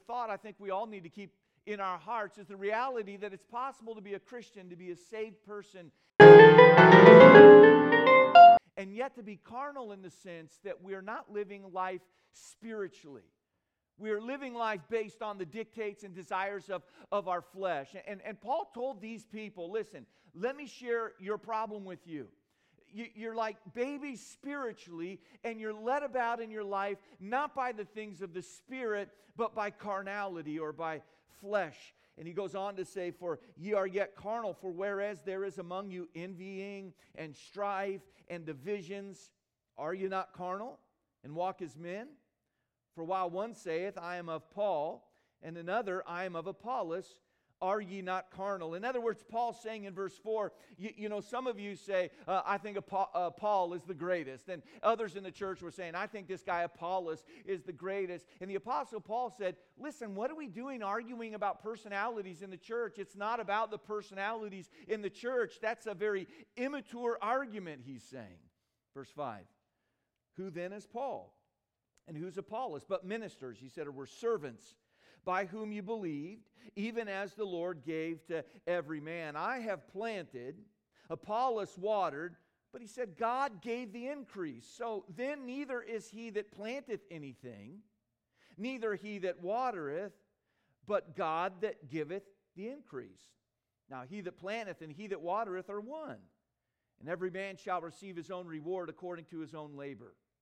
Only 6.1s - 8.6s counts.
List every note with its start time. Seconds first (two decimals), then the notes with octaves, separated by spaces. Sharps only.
6.20 D#3 F3 G#4
6.39 A4
6.58 B4
6.77 E3 F#3 A4
6.92 F3 G3 A#4
7.06 G3 A3 B4
7.20 B3 C#4 C5
7.35 C4 D4 G#4
7.63 A4
7.92 A#4
8.07 C5
8.35 F5